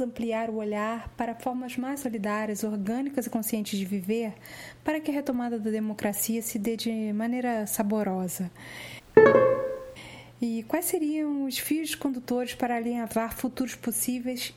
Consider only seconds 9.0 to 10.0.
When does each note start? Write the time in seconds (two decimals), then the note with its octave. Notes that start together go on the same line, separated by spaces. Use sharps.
9.17 A4
9.26 C#5
9.35 C5